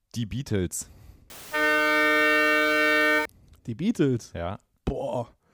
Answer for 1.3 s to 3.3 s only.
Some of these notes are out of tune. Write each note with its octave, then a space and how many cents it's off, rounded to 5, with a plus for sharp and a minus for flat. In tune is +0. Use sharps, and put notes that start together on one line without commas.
D#4 -40 A#4 -40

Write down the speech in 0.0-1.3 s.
die Beatles.